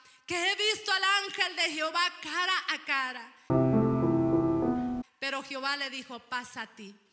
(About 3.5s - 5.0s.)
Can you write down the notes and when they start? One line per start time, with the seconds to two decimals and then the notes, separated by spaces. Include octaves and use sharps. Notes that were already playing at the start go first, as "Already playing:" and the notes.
Already playing: C3 E3
3.73 A3
4.02 E3
4.33 E3
4.62 B3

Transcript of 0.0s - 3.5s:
que he visto al ángel de Jehová cara a cara.